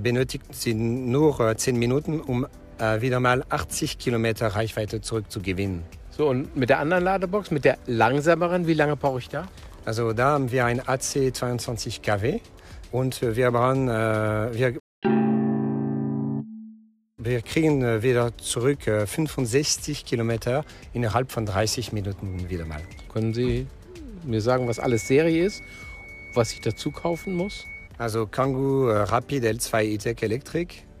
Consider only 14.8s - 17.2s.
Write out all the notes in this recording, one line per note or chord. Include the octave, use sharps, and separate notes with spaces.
A2 C#3 A3 G4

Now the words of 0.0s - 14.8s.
benötigt sie nur äh, 10 Minuten, um äh, wieder mal 80 Kilometer Reichweite zurückzugewinnen. So, und mit der anderen Ladebox, mit der langsameren, wie lange brauche ich da? Also da haben wir ein AC 22 kW und wir, brauchen, äh, wir,